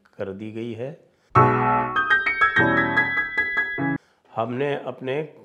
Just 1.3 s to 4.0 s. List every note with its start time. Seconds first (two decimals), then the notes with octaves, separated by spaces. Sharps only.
1.35 B1 B2 G#3 B3 C#6 E6
1.96 D#6 G6
2.10 G6 A#6
2.26 A#6 C#7
2.41 E6 G#6
2.56 E2 B2 G3 C#4 E4 G6 A#6
2.77 G#6 B6
2.97 G#6 B6
3.17 G#6 B6
3.38 G#6 B6
3.57 G#6 B6
3.78 C#3 E3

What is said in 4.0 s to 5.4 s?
हमने अपने